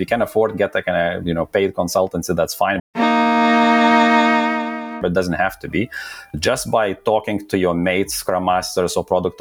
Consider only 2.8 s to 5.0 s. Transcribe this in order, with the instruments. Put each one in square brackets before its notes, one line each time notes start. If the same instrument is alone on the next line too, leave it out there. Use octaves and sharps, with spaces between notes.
[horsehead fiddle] A#3 D#4